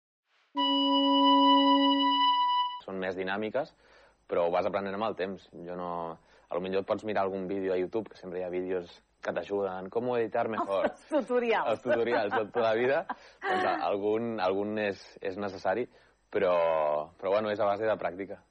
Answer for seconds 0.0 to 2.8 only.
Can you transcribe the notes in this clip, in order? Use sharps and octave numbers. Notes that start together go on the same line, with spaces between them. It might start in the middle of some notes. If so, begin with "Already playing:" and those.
C#4 B5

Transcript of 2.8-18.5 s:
són més dinàmiques, però ho vas aprenent amb el temps. Jo no... A lo millor pots mirar algun vídeo a YouTube, que sempre hi ha vídeos que t'ajuden, com editar mejor. Els tutorials. Els tutorials de tota la vida, doncs algun, algun és, és necessari, però, però bueno, és a base de pràctica.